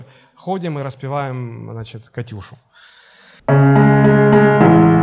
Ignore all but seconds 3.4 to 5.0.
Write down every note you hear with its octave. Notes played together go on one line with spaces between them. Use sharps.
C#3
G#3
G#3
G#3
A1